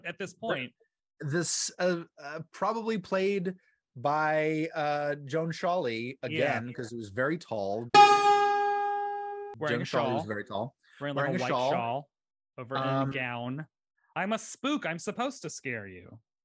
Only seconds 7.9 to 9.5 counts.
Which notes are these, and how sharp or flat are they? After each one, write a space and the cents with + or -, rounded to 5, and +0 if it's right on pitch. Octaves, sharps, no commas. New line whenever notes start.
G#4 -30